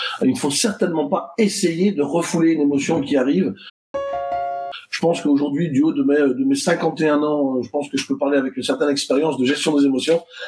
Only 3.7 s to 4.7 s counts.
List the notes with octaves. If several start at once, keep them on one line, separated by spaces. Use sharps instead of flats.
C#5
F5
F5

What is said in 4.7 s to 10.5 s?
Je pense qu'aujourd'hui, du haut de mes, de mes 51 ans, je pense que je peux parler avec une certaine expérience de gestion des émotions.